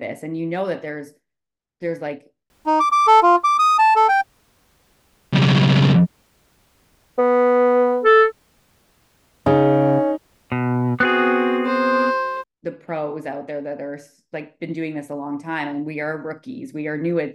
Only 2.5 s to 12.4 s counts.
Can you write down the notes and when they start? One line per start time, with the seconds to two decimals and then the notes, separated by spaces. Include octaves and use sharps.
2.66 D#4
2.80 D6
2.92 D6
3.07 A4
3.23 F4
3.44 D6
3.59 D#6
3.79 A5
3.96 A4
4.08 G5
5.33 B1 C#3
7.18 B3
8.04 A4
9.46 C#3 C#4 D#4
10.52 B2
11.00 B3 C4 F#4 G#4
11.66 C5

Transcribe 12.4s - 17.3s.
the pros out there that are like been doing this a long time and we are rookies we are new at